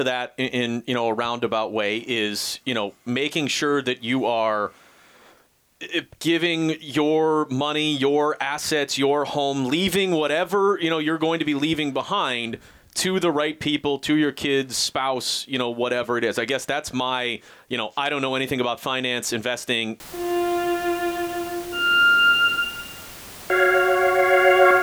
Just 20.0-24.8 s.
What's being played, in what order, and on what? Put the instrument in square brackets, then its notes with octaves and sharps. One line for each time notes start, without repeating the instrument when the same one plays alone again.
[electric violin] F4
F6
[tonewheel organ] F#4 C#5 F5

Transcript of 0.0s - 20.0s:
that in, in you know a roundabout way is you know making sure that you are eh, giving your money, your assets, your home, leaving whatever you know you're going to be leaving behind to the right people, to your kids, spouse, you know, whatever it is. I guess that's my, you know, I don't know anything about finance, investing,